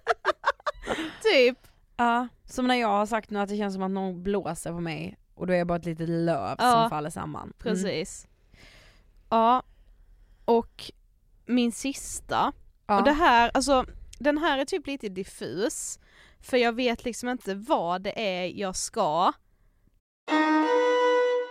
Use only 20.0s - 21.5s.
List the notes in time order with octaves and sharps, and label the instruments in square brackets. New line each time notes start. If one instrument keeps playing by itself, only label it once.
[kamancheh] D#4
B4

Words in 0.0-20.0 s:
typ. Ja, som när jag har sagt nu att det känns som att någon blåser på mig och då är jag bara ett litet löv Ja, som faller samman. Mm. Precis. Ja, och min sista Ja. Och det här, alltså den här är typ lite diffus, för jag vet liksom inte vad det är jag ska,